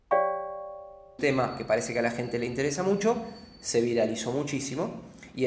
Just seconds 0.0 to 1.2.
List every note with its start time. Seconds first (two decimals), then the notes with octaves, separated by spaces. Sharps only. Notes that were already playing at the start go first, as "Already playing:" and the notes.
0.11 G4 C#5 D5 F5 G5 C#6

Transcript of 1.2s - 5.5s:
tema que parece que a la gente le interesa mucho, se viralizó muchísimo y